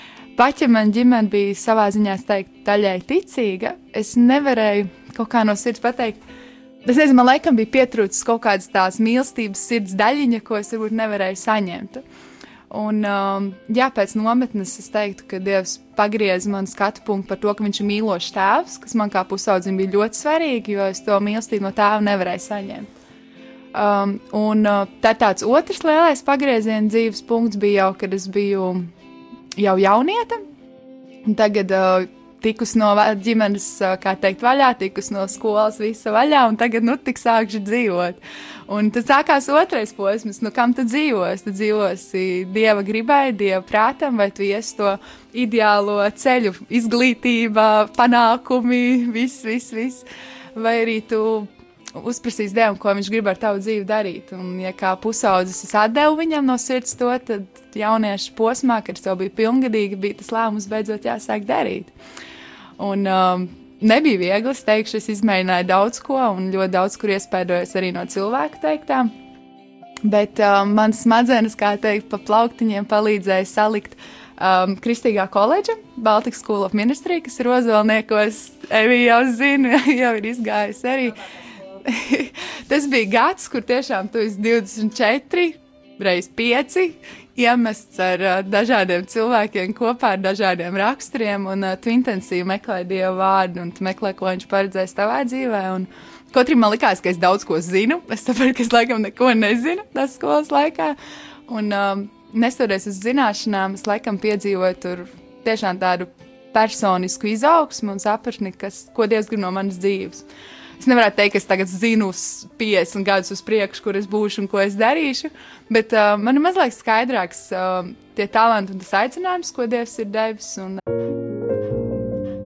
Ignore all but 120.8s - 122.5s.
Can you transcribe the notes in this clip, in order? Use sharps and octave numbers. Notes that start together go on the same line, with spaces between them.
A#2 A#4 C#5
C#4
G#3
A#4
G#2 C5
A#1 A#4
G3 C5
G2 C5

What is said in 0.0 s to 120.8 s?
pat ja man ģimene bija savā ziņā, es teiktu, daļai ticīga, es nevarēju kaut kā no sirds pateikt. Es nezinu, man laikam bija pietrūcis kaut kādas tās mīlestības sirds daļiņa, ko es varbūt nevarēju saņemt. Un, um, jā, pēc nometnes es teiktu, ka Dievs pagrieza manu skatu punktu par to, ka viņš ir mīlošs tēvs, kas man kā pusaudzim bija ļoti svarīgi, jo es to mīlestību no tēva nevarēju saņemt. Um, un uh, tā tāds otrs lielais pagrieziena dzīves punkts bija jau, kad es biju jau jaunieta. Un tagad uh, tikus no ģimenes, kā teikt, vaļā, tikus no skolas, visa vaļā, un tagad, nu, tik sākšu dzīvot. Un tad sākās otrais posms, nu, kam tu dzīvosi? Tu dzīvosi dieva gribai, dieva prātam, vai tu ies to ideālo ceļu, izglītība, panākumi, viss, viss, viss. Vai arī tu uzprasīs Dievam, ko viņš grib ar tavu dzīvi darīt. Un, ja kā pusaudzis es atdevu viņam no sirds to, tad jauniešu posmā, kad es jau biju pilngadīga, bija tas lēmums beidzot jāsāk darīt. Un, um, nebija viegli, es teikšu, es izmēģināju daudz ko, un ļoti daudz kur iespējojos arī no cilvēku teiktā. Bet um, manas smadzenes, kā teikt, pa plauktiņiem palīdzēja salikt um, Kristīgā koledža, Baltikas School of Ministry, kas ir Ozolniekos, Evija jau zina, jau ir izgājusi arī. Uh, tas bija gads, kur tiešām tu esi 24, reizes 5, iemests ar uh, dažādiem cilvēkiem kopā ar dažādiem raksturiem, un uh, tu intensīvi meklē dievu vārdu, un tu meklē, ko viņš paredzēs tavā dzīvē. Un, Kotrim man likās, ka es daudz ko zinu. Es saprotu, ka es laikam neko nezinu tas skolas laikā. Un, um, nestoties uz zināšanām, es laikam piedzīvoju tur tiešām tādu personisku izaugsmu un sapratni, kas, ko Dievs grib no manas dzīves. Uh, Es nevaru teikt, ka es tagad zinu uz 50 gadus uz priekšu, kur es būšu un ko es darīšu, bet uh, man ir mazliet skaidrāks uh, tie talanti un tas aicinājums, ko Dievs ir devis, un